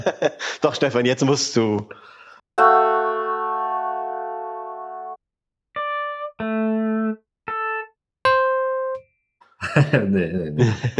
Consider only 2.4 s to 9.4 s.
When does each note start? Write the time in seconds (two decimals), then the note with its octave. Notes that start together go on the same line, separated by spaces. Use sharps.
2.58 A3 F#4 F5 G5
5.76 D5
6.40 A3
7.48 A4
8.25 C5